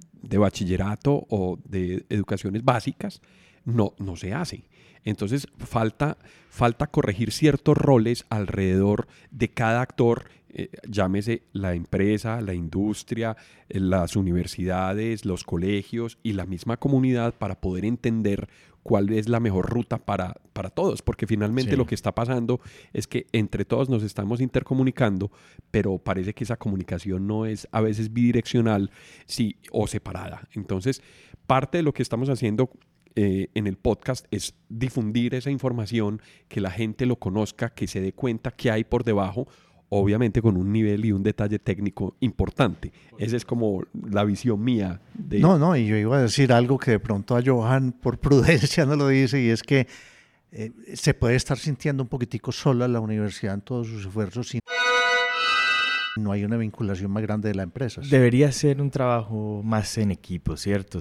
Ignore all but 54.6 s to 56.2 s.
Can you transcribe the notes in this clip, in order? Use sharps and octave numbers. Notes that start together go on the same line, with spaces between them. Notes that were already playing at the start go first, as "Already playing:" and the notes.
B4 F5 D#6 F#6 B6 C#7
D#6 E6 F#6 G6 B6